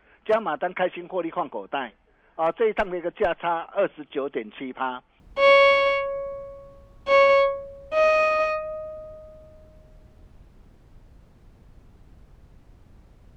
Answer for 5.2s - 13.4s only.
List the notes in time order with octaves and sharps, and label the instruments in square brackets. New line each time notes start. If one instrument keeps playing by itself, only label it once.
[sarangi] C#5
C#5
D#5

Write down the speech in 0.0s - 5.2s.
加码单开心获利换口袋啊，这一趟的一个价差二十九点七趴，